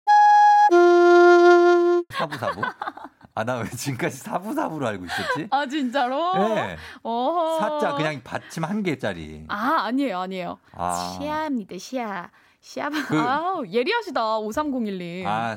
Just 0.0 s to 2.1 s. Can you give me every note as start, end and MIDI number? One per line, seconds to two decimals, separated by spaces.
0.07 0.67 80
0.71 1.99 65